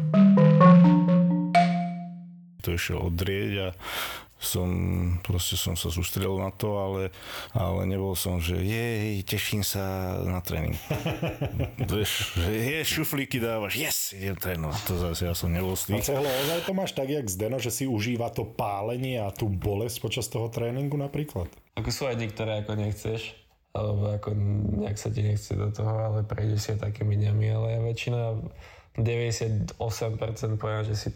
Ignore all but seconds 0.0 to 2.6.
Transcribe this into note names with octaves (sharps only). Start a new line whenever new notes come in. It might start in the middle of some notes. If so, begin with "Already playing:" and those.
Already playing: D#3
G3
D#3
F3
D4
F3
D4
F3 F5